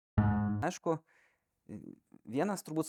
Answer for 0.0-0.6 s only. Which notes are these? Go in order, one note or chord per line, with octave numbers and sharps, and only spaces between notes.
G#2